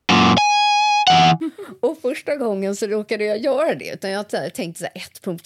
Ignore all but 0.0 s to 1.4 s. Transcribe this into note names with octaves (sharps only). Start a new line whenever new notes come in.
F#2 A#2
G#5
E3 F#5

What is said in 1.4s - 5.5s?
Och första gången så råkade jag göra det, utan jag tänkte så här, ett punkt,